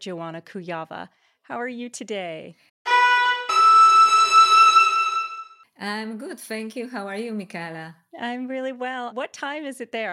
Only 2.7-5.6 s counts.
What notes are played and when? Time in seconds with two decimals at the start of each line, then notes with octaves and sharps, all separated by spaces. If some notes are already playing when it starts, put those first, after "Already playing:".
2.86 B4
3.49 E6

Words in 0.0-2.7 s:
Joanna Kujawa. How are you today?